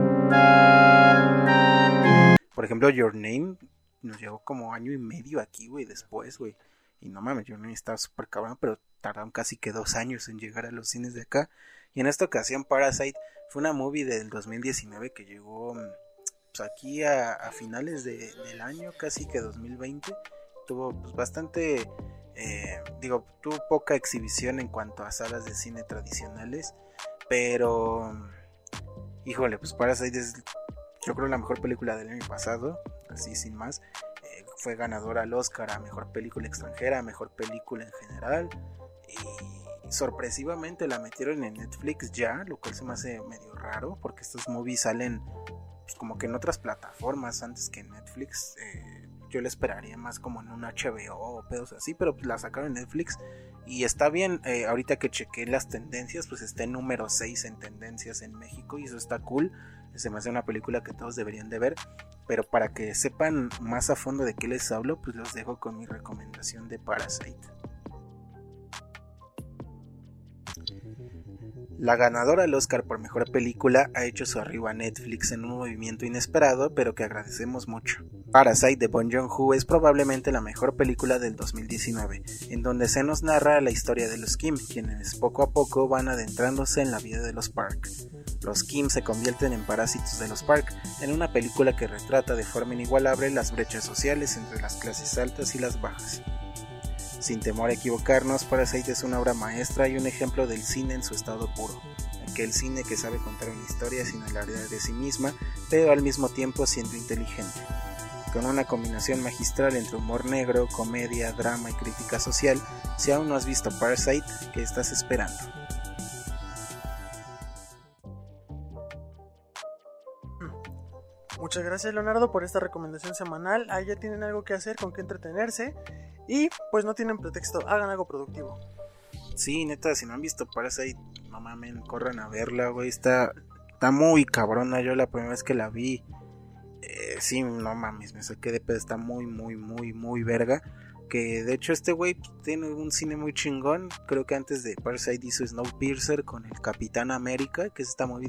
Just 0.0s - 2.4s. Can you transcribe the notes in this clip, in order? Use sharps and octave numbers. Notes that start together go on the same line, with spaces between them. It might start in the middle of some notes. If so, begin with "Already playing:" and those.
Already playing: C#3 G3 C4
F5 G#5
G5 A#5
C3 F3 G#3 G#5 C6